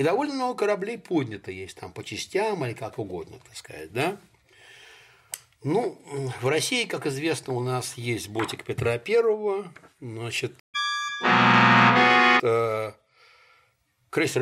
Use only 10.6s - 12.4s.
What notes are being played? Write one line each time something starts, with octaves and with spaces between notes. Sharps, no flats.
D6 G#6
B2 F3 F#3 G#3 A#3
B3 F4 F#4 G#4